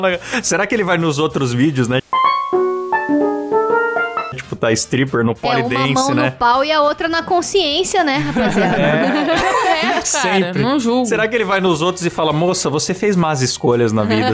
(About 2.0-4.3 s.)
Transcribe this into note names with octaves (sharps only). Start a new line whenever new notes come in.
C6
C#6
F#4
A5
D4
G#4
A4
A#4
F5
E6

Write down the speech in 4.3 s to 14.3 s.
Tipo, tá stripper no É uma polidense, mão né? no pau e a outra na consciência, né, rapaziada? É, cara, Sempre. não julgo. Será que ele vai nos outros e fala, moça, você fez más escolhas na vida.